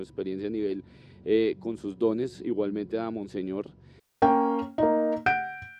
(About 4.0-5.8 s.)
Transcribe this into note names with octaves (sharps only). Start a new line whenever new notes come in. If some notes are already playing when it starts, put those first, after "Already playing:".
A#3 C#4 G5
A#3 D#4
F#5 G6 D7